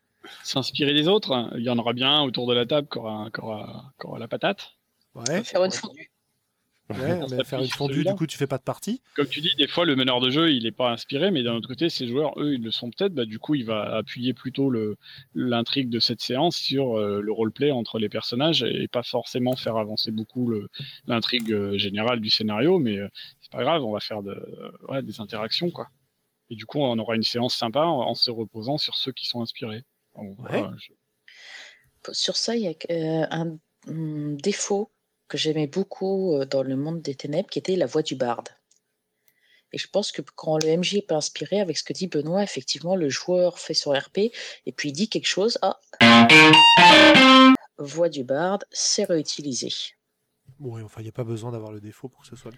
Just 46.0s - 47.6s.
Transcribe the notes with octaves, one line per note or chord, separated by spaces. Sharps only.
A#2
D#3
A#5
F3 A5
D#4 D5
C4